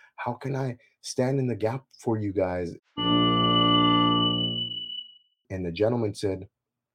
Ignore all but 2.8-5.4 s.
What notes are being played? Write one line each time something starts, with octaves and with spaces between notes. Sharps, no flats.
A#1 D4 F#7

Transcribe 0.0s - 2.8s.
how can I stand in the gap for you guys?